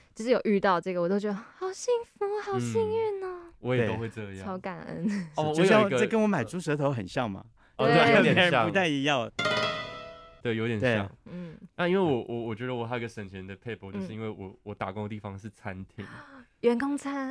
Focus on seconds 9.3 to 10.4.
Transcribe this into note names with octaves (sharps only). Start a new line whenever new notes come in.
F5
D#5
B4
D#5
E5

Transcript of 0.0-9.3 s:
就是有遇到这个，我都觉得好幸福，好幸运哦。我也都会这样，超感恩。哦，就像这跟我买猪舌头很像嘛？哦，对，有点像，不太一样。